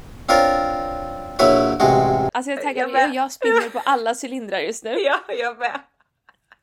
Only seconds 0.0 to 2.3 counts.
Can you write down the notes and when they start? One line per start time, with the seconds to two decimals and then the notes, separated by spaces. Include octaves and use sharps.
0.29 C4 D4 F4 A#4 C#5
1.39 A#1 F#3 E4 B4 C#5
1.80 A1 C3 G#3 F#4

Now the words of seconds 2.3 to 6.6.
Alltså jag är taggad, Jag jag, jag spinner på alla cylindrar just nu. Ja, jag med.